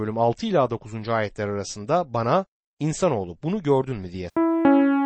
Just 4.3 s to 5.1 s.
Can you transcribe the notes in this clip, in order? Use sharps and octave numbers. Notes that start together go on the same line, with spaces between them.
E4
C#4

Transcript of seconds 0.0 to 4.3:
bölüm 6 ila 9. ayetler arasında bana insanoğlu bunu gördün mü diye